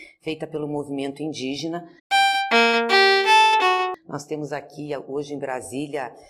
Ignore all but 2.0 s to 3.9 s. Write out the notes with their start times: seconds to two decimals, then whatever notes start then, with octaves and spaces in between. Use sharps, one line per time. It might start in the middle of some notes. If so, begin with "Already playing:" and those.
2.11 G5
2.51 A#3
2.89 G4
3.26 A4
3.62 F#4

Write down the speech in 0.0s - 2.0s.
feita pelo movimento indígena.